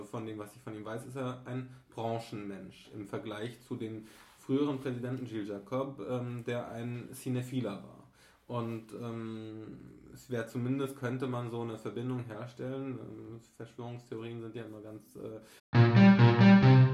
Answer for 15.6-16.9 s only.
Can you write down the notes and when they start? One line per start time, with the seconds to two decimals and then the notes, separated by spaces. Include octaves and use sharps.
15.75 A#2
15.96 G3
16.19 A#2
16.41 G3
16.63 C3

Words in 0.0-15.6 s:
von dem, was ich von ihm weiß, ist er ein Branchenmensch im Vergleich zu dem früheren Präsidenten Gilles Jacob, ähm, der ein Cinephiler war. Und ähm, es wäre zumindest, könnte man so eine Verbindung herstellen. Ähm, Verschwörungstheorien sind ja immer ganz äh,